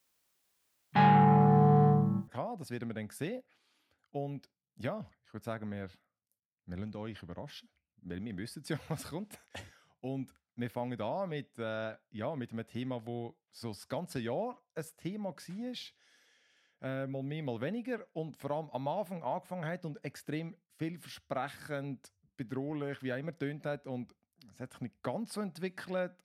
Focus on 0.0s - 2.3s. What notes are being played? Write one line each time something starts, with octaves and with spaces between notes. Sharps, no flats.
A2 D3 G3 G#5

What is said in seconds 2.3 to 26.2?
gehabt, das werden wir dann sehen. Und ja, ich würde sagen, wir, wir lassen euch überraschen, weil wir wissen ja, was kommt. Und wir fangen an mit, äh, ja, mit einem Thema, wo so das ganze Jahr ein Thema war. Äh, mal mehr, mal weniger. Und vor allem am Anfang angefangen hat und extrem vielversprechend, bedrohlich, wie auch immer tönt hat. Und es hat sich nicht ganz so entwickelt,